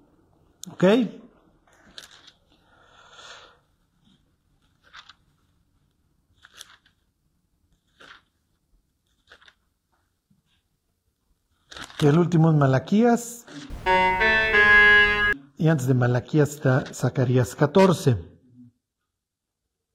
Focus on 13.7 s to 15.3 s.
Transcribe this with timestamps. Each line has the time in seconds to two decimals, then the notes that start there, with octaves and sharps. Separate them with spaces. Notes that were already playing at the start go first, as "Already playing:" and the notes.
13.87 F#3
14.20 A3
14.54 G#3